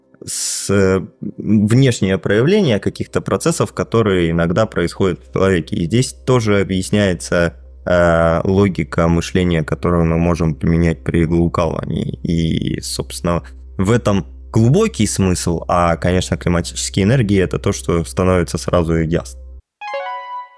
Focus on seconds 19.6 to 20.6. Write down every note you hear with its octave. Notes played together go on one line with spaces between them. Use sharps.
G#5
C6
C#5
F#5
B5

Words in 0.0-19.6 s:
с э, внешнее проявление каких-то процессов, которые иногда происходят в человеке. И здесь тоже объясняется логика мышления, которую мы можем применять при иглоукалывании. И, собственно, в этом глубокий смысл, а, конечно, климатические энергии это то, что становится сразу ясно.